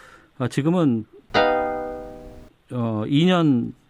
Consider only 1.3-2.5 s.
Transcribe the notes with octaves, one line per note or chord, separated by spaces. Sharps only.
B3 D#4 G4 B4 F5 G5